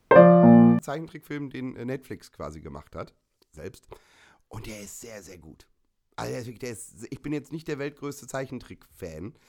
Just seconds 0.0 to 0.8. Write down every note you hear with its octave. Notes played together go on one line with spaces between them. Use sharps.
C5
F3 D5
A#2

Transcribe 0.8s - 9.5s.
Zeichentrickfilm, den äh, Netflix quasi gemacht hat. Selbst. Und der ist sehr, sehr gut. Also der ist der ist, ich bin jetzt nicht der weltgrößte Zeichentrick-Fan,